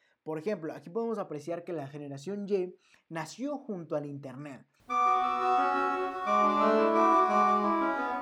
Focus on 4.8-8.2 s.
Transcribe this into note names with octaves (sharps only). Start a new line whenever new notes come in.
B3 D6
F#4
B3 E6
F#4
C#4
F#4
F#4
F#4
G#3 D6
D4
D6
A3 E6
E4
F#4 D6
F#4
G#3 D6
G#3
E4
C#4
B3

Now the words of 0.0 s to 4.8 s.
Por ejemplo, aquí podemos apreciar que la generación Y nació junto al Internet.